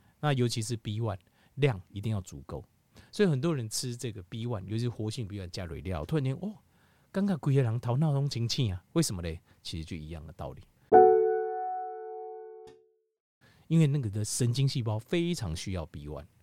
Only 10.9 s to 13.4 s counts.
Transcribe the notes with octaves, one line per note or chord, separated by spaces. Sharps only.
F#4 A4 F#5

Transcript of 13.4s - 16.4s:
因为那个的神经细胞非常需要 B one。